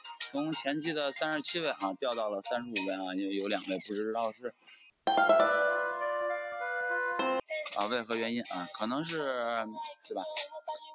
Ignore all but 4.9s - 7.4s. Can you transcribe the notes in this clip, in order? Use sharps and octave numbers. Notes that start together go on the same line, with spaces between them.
G5
F5
E5
B4 D5
F4
D5
F5
B4
F4
C4 C5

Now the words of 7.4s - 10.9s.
啊为何原因啊，可能是对吧？